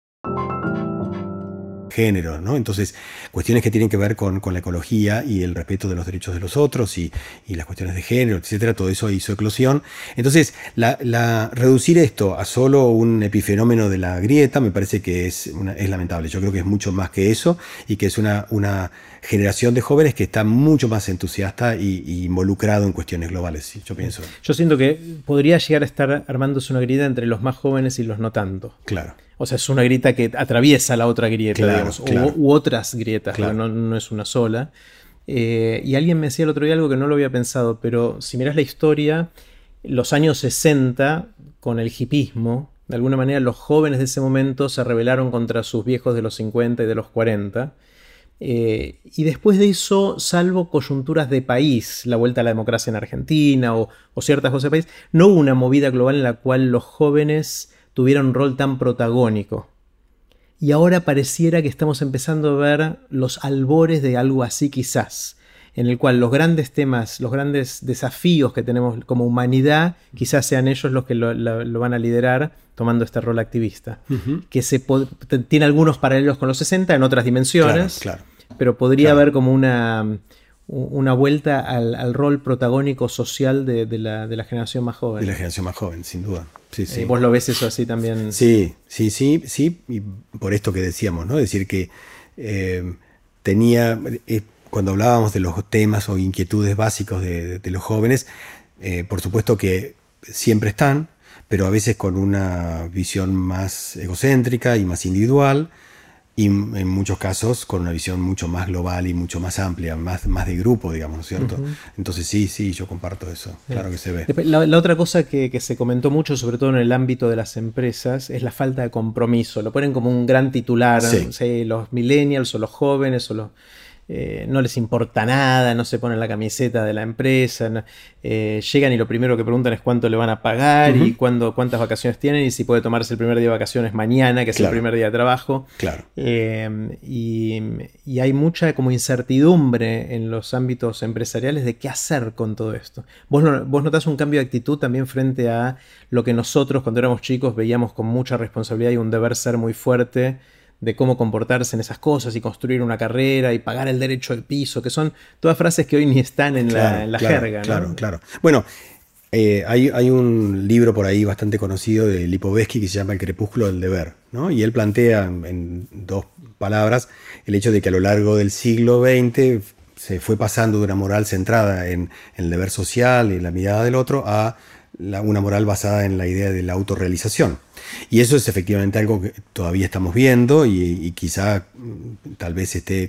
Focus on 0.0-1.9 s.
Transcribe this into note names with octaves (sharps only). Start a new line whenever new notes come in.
F2 C3 G3 E6
C6
E6
A2 E3 G3 F6
G2 F3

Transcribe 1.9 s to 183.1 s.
género, ¿no? Entonces, cuestiones que tienen que ver con, la ecología y el respeto de los derechos de los otros y, las cuestiones de género, etcétera, todo eso hizo eclosión. Entonces, la, reducir esto a solo un epifenómeno de la grieta me parece que es, es lamentable. Yo creo que es mucho más que eso y que es una, una generación de jóvenes que está mucho más entusiasta y, involucrado en cuestiones globales, yo pienso. Yo siento que podría llegar a estar armándose una grieta entre los más jóvenes y los no tanto. Claro. O sea, es una grieta que atraviesa la otra grieta, digamos, U, otras grietas, no, es una sola. Eh, y alguien me decía el otro día algo que no lo había pensado, pero si miras la historia, los años 60, con el hipismo, de alguna manera los jóvenes de ese momento se rebelaron contra sus viejos de los 50 y de los 40 eh, y después de eso, salvo coyunturas de país, la vuelta a la democracia en Argentina o, ciertas cosas de país, no hubo una movida global en la cual los jóvenes tuvieran un rol tan protagónico. Y ahora pareciera que estamos empezando a ver los albores de algo así quizás, en el cual los grandes temas, los grandes desafíos que tenemos como humanidad, quizás sean ellos los que lo, van a liderar tomando este rol activista, que se tiene algunos paralelos con los 60 en otras dimensiones, pero podría haber como una, una vuelta al, rol protagónico social de, la, generación más joven. De la generación más joven, sin duda. Sí, sí. ¿Vos lo ves eso así también? Sí, sí, sí, sí, y por esto que decíamos, ¿no? Decir que eh, tenía, eh, cuando hablábamos de los temas o inquietudes básicos de, los jóvenes, eh, por supuesto que siempre están, pero a veces con una visión más egocéntrica y más individual, y en muchos casos con una visión mucho más global y mucho más amplia, más, más de grupo, digamos, ¿no es cierto? Entonces sí, sí, yo comparto eso, claro que se ve. La, otra cosa que, se comentó mucho, sobre todo en el ámbito de las empresas, es la falta de compromiso. Lo ponen como un gran titular, los millennials o los jóvenes o los eh, no les importa nada, no se ponen la camiseta de la empresa, eh, llegan y lo primero que preguntan es cuánto le van a pagar y cuándo, cuántas vacaciones tienen y si puede tomarse el primer día de vacaciones mañana, que es el primer día de trabajo. Claro. Eh, y, hay mucha como incertidumbre en los ámbitos empresariales de qué hacer con todo esto. Vos, vos notás un cambio de actitud también frente a lo que nosotros cuando éramos chicos veíamos con mucha responsabilidad y un deber ser muy fuerte de cómo comportarse en esas cosas y construir una carrera y pagar el derecho al piso, que son todas frases que hoy ni están en la, jerga. Claro, claro. Bueno, eh, hay, un libro por ahí bastante conocido de Lipovetsky que se llama El crepúsculo del deber, ¿no? y él plantea en dos palabras el hecho de que a lo largo del siglo XX se fue pasando de una moral centrada en, el deber social y la mirada del otro a una moral basada en la idea de la autorrealización. Y eso es efectivamente algo que todavía estamos viendo y, quizá mm, tal vez esté